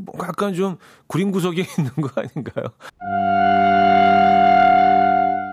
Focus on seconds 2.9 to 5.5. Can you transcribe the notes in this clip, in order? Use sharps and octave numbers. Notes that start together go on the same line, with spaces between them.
G2 F5 F#5